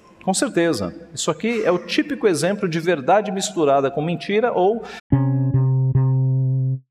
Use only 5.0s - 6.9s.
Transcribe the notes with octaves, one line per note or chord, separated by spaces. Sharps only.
C3 C#4
C3
C3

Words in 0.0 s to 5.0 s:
Com certeza. Isso aqui é o típico exemplo de verdade misturada com mentira ou